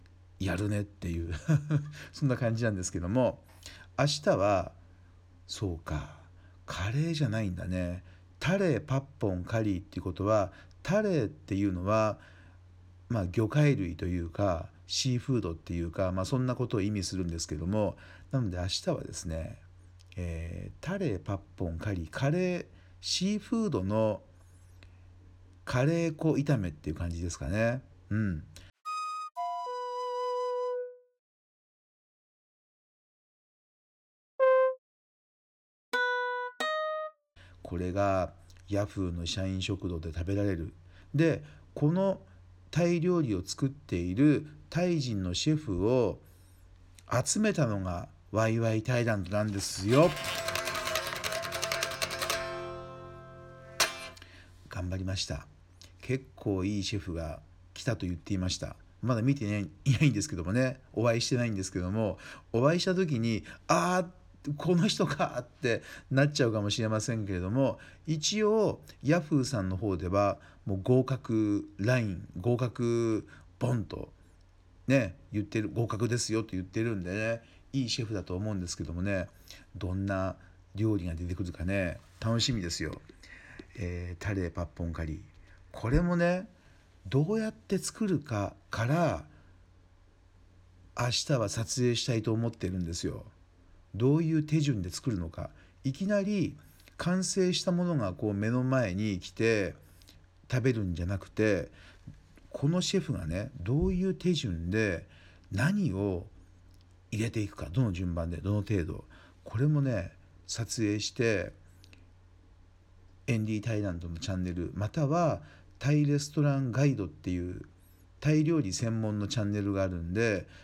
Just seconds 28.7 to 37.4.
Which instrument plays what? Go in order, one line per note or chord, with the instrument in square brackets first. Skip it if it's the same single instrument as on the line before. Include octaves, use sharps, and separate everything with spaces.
[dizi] D#6
[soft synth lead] F5 [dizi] B5
[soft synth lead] B4
[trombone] C5
[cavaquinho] B4
D#5